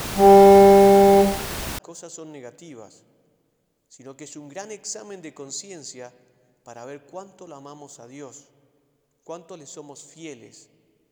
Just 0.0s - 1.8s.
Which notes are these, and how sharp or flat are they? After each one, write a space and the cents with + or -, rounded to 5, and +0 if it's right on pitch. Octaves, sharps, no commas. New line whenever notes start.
G3 +15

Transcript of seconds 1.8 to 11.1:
cosas son negativas, sino que es un gran examen de conciencia para ver cuánto lo amamos a Dios, cuánto le somos fieles